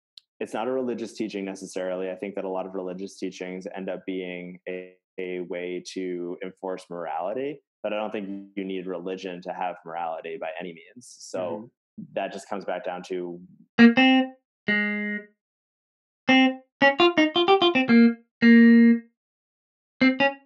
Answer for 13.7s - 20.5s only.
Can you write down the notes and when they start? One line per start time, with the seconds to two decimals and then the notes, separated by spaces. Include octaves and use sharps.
13.79 A#3
13.97 C4
14.68 G#3
16.29 C4
16.82 C#4
17.00 F4
17.18 D#4
17.36 F4
17.48 G4
17.62 F4
17.75 C4
17.89 A#3
18.42 A#3
20.01 C4
20.20 C#4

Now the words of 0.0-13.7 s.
it's not a religious teaching necessarily. I think that a lot of religious teachings end up being a, a way to enforce morality but i don't think you need religion to have morality by any means. So mm-hmm. that just comes back down to